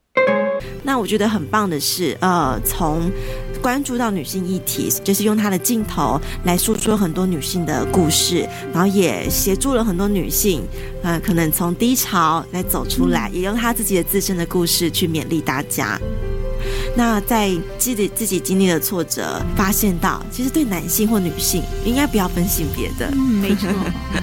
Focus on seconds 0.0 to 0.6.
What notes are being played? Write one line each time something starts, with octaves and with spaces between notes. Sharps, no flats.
C5
G#3 C#5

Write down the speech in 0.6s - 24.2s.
那我觉得很棒的是，呃，从关注到女性议题，就是用她的镜头来诉说很多女性的故事，然后也协助了很多女性，呃，可能从低潮来走出来，也用她自己的自身的故事去勉励大家。那在自己自己经历的挫折，发现到其实对男性或女性应该不要分性别的，嗯，没错。